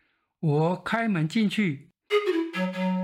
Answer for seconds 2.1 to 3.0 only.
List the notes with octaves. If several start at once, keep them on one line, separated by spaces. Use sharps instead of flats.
G#4
F#4
E4
F#3
F#3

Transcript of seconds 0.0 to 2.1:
我开门进去，